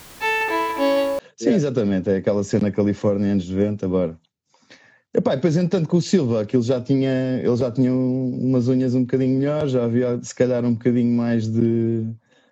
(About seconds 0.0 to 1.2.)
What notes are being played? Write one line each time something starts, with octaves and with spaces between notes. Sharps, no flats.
A4
E4
C#4